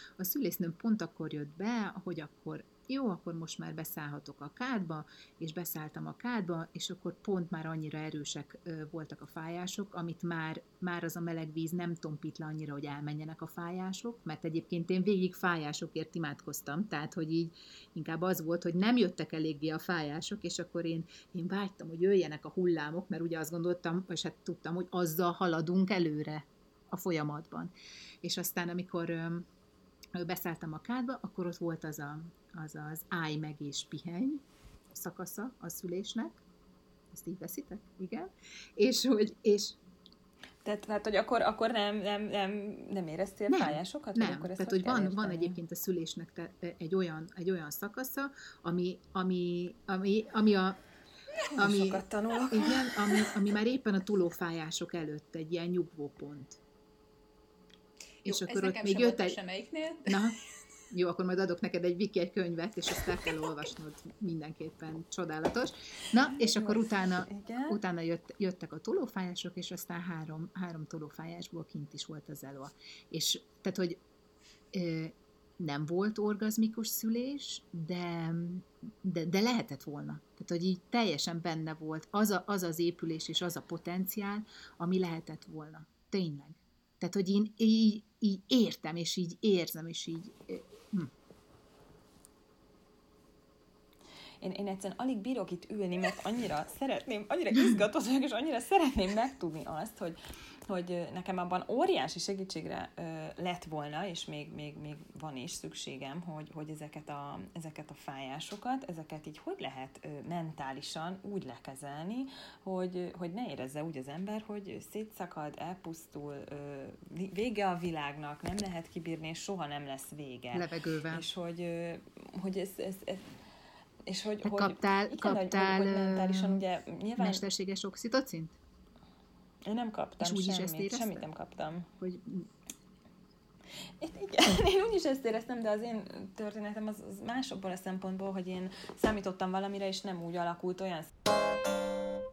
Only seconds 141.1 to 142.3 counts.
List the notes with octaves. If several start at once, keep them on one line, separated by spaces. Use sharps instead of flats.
E3 G#3 C#4 C5
G2 D5 F5